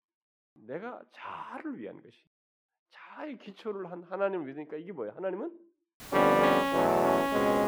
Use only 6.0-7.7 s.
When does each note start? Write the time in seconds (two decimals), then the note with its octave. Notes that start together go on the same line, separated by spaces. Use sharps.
6.10 F2 D3 G3 B3 C#4
6.41 C#4
6.72 E2 B2 F#3 A3
7.01 C#4
7.31 C#2 B2 G#3 C4